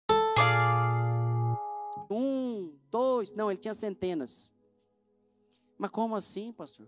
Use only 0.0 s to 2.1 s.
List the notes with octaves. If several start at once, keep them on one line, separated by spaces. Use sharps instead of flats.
A4
A#2 G#4 D5 F5